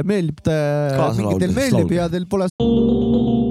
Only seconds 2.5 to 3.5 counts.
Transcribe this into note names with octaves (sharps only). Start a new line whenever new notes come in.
C#2 A#3
G3 A#3
B2 B3
A#3
C#2 B3
C3 A#3